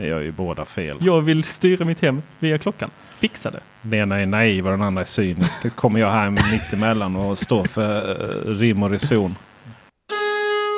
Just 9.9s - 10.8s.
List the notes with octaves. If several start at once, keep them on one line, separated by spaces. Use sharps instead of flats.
G#4